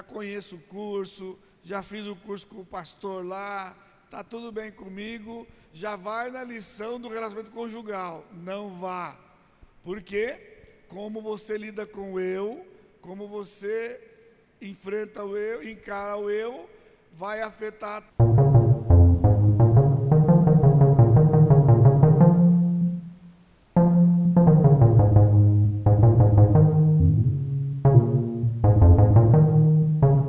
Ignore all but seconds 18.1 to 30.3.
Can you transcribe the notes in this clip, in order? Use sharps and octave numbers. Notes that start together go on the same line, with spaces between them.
A#2
C#3
A#2
F2
G#2
A#2
C#3
D#3
F3
D#3
C#3
C#3
A#2
D#3
D#3
C#3
A#2
C#3
D#3
F3
F3
F3
D#3
C#3
A#2
G#2
G#2
G#2
A#2
G#2
G#2
D#3
F2
G#2
A#2
C#3
C#3
A#2
G#2
F2
G#2
A#2
D#3
C#3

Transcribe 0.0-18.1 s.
conheço o curso, já fiz o curso com o pastor lá, tá tudo bem comigo, já vai na lição do relacionamento conjugal. Não vá. Por quê? Como você lida com o eu, como você enfrenta o eu, encara o eu, vai afetar